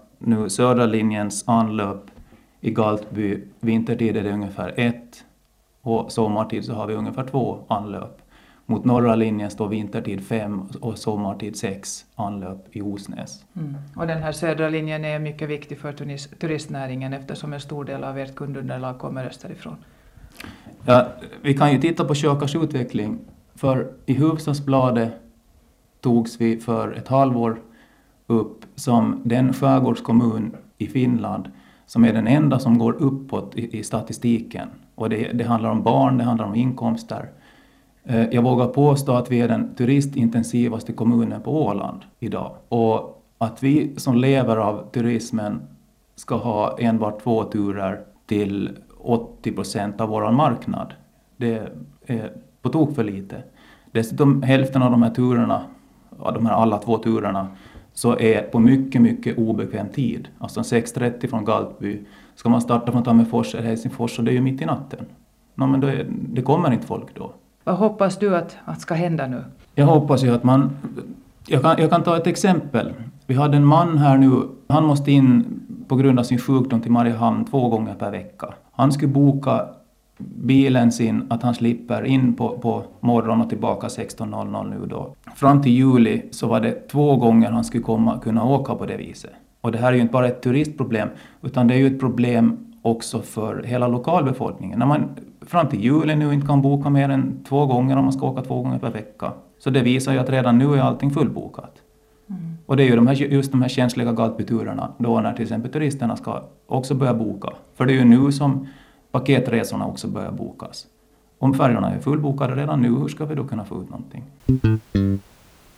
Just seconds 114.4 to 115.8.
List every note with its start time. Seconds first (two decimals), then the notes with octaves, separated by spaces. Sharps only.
114.49 C3
114.64 A2
114.95 G2